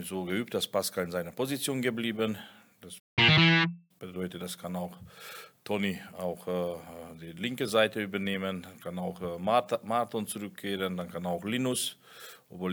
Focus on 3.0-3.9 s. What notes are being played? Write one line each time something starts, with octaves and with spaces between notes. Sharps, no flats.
A#2
D#3
E3